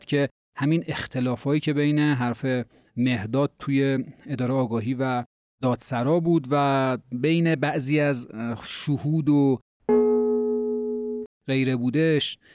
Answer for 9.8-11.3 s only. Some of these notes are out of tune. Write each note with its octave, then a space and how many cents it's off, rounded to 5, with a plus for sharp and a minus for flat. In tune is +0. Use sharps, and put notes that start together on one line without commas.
B3 -30 G#4 +35